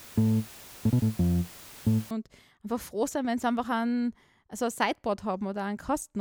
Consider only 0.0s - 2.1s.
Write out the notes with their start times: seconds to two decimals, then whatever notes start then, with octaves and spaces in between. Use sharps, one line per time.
0.17 A2
0.85 A2
0.93 B2
1.02 A2
1.19 F2
1.86 A2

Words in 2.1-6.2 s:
und einfach froh sein, wenn sie einfach ein, also ein Sideboard haben oder einen Kasten